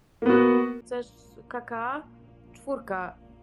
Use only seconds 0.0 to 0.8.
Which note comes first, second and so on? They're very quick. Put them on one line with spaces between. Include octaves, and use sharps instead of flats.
A#3 B3 F#4